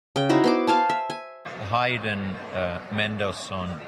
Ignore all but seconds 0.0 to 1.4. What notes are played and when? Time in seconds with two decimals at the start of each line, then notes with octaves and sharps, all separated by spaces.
0.16 C#3 G5
0.29 D#4 E4 F#4 C5
0.44 B3 C5 D6
0.67 C5 F5 G#5 A5
0.89 E5
1.10 G#5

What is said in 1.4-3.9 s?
Haydn, äh, Mendelssohn